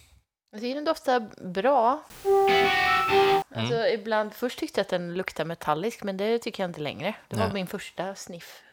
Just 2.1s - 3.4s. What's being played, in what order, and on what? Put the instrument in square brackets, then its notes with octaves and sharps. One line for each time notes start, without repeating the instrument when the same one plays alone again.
[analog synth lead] G4
[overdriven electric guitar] B3 E4
F#4 G4
[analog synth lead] E6
[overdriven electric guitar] D#3 A5 [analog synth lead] G4